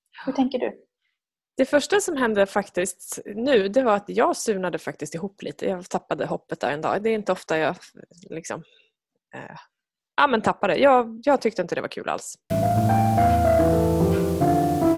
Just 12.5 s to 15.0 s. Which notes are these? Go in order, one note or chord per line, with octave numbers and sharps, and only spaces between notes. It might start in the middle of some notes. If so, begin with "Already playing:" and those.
Already playing: A1 G2 E5
F5
A2
G5
E2 F5
E5
E3
A4
F2 G4
D3 F4
E4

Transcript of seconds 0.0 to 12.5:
Hur tänker du? Det första som hände faktiskt nu det var att jag surnade faktiskt ihop lite. Jag tappade hoppet där en dag. Det är inte ofta jag liksom, äh, ja, men tappade. Jag, jag tyckte inte det var kul alls